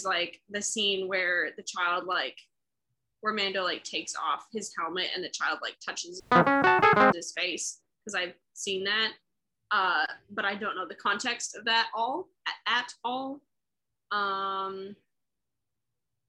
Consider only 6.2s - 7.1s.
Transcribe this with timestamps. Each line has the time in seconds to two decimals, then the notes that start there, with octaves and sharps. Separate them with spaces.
6.32 F3 B3
6.47 C#4
6.64 F#4 A5
6.82 G#4 A4 G#5
6.96 G#3 C4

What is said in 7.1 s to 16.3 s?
his face because I've seen that, uh, but I don't know the context of that all at, all. Um,